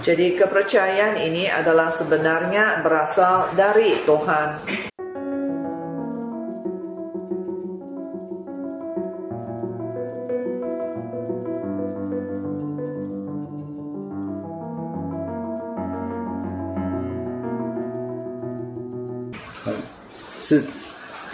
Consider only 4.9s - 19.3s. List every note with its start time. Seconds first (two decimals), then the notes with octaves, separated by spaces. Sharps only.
4.99 F#4
5.15 C#4
5.32 C#4
5.49 E3
5.64 E3
5.82 C#4
5.98 A#3
6.15 A#3
6.32 E4
6.48 F#3
6.65 F#3
6.81 E4
6.97 E4
7.14 F#3
7.31 F#3
7.48 F#3
7.64 F#3
7.81 C#4
7.97 E4
8.13 F#3
8.31 F#3
8.47 C#4
8.64 E4
8.81 E4
8.96 F#3
9.13 E4
9.30 A#2
9.47 A#2
9.63 F#3
9.80 E4
9.96 B3
10.13 B3
10.29 B3
10.45 F#3
10.62 E4
10.80 E4
10.96 A#2
11.13 B3
11.29 F#3
11.45 E4
11.62 G2
11.79 B3
11.96 G2
12.12 B3
12.29 G2
12.44 D3
12.62 D3
12.78 B3
12.95 G2
13.11 G2
13.27 D3
13.45 D3
13.61 D3
13.78 D3
13.94 G3
14.11 G2
14.27 E4
14.44 E3
14.61 A#3
14.77 E3
14.94 F#2
15.11 E4
15.28 A#3
15.44 E4
15.60 A#3
15.77 F#2
15.93 A#3
16.10 A#3
16.26 F#2
16.44 F#2
16.59 E4
16.77 F#2
16.93 B2
17.10 E4
17.26 B2
17.43 A#3
17.59 E4
17.76 B2
17.93 E4
18.09 E4
18.26 B2
18.42 B2
18.59 B2
18.76 B2
18.92 B2
19.09 B2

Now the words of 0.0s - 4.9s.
Jadi kepercayaan ini adalah sebenarnya berasal dari Tuhan.